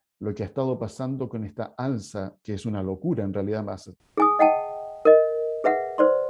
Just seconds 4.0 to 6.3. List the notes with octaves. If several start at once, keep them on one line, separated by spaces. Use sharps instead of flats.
G#4 G#5 D#6
D#5 F#5 G5 A5
A#4 D#5
G#4 B4 E5 F#5
B4 C5 D5 C6